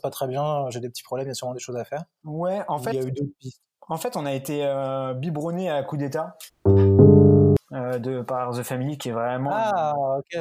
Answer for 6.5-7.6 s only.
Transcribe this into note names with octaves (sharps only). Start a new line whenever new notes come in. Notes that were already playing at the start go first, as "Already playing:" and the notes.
G2
D3 G#3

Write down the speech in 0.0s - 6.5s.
pas très bien, j'ai des petits problèmes, il y a sûrement des choses à faire. Ouais, en fait. Il y a eu d'autres pistes. En fait, on a été euh, biberonné à coup d'état